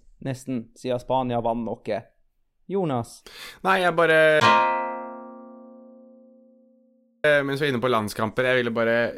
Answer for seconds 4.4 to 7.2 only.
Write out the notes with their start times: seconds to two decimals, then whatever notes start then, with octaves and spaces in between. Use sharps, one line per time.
4.41 A#3 C4 F4 D#5 E5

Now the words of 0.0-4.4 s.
nesten, siden Spania vant noe. Jonas? Nei, jeg bare